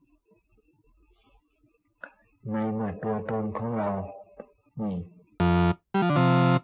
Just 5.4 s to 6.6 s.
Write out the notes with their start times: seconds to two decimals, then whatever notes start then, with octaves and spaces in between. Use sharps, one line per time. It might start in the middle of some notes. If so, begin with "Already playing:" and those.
Already playing: F2
5.94 G3
6.02 F3
6.09 D3
6.16 C3 F3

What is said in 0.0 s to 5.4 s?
ในเมื่อตัวตนของเรานี่